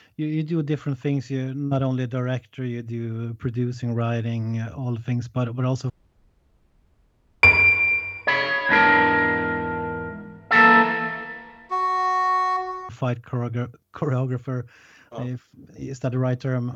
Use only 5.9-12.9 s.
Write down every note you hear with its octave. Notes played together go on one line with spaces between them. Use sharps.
D7
C#5 B5
E2 G#2 D4 A#4
E3 A#3 A4 E5
F#4